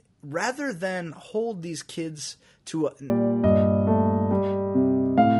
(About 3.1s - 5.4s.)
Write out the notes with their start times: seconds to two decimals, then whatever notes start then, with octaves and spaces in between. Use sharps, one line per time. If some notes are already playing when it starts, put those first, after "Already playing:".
Already playing: A#2 G3 D5
3.44 G2 D#5
3.87 A3
4.31 G3
4.74 C3
5.18 A2 F5